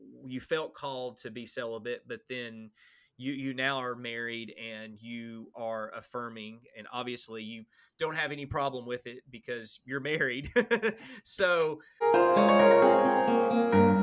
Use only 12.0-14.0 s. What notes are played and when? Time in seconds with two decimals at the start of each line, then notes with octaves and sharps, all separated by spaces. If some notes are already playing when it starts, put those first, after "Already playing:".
Already playing: G#4 A#4
12.14 F4 C5
12.36 G#3 C#5
12.49 C#5
12.59 F4 A#4
12.71 A#4
12.82 C4 G#4
13.05 C4
13.28 A#3
13.51 A#3
13.72 G2 A#4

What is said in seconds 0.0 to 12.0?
you felt called to be celibate, but then you you now are married and you are affirming? And obviously you don't have any problem with it because you're married. So